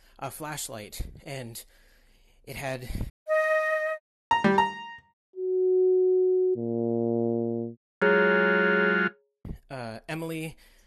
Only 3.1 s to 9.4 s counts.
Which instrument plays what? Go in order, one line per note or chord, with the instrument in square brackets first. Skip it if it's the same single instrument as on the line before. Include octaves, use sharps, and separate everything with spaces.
[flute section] D#5
[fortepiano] A#5
G3
A#5
[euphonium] F#4
A#2
[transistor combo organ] F#3 G#3 F4 [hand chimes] G#4 C#5 A#5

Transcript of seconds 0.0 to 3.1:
a flashlight, and it had